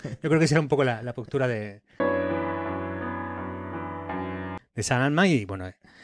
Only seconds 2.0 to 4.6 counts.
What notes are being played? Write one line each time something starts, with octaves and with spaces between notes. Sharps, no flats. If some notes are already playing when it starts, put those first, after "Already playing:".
Already playing: F#2 B3 D4 E4 B4 C#5
E3
F#2
B3
F#2
E3
F#2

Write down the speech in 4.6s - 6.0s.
de San Alma y bueno,